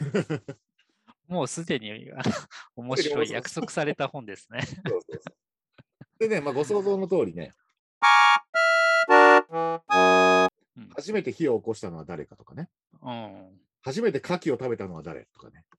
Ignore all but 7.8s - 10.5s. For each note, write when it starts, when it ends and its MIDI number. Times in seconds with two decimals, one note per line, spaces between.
8.03 8.35 80
8.03 8.35 82
8.03 8.35 85
8.03 8.35 86
8.03 8.35 89
8.55 9.02 76
8.55 9.02 89
9.10 9.38 62
9.10 9.38 66
9.10 9.38 70
9.10 9.38 81
9.51 9.75 52
9.90 10.46 42
9.90 10.46 80
9.90 10.46 87